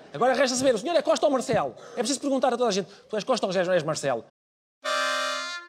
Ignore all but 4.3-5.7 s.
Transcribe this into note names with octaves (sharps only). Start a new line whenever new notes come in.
C4 F4 D5 D#5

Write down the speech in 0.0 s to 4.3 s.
Agora resta saber, o senhor é Costa ou Marcelo? É preciso perguntar a toda a gente, tu és Costa ou és Marcelo?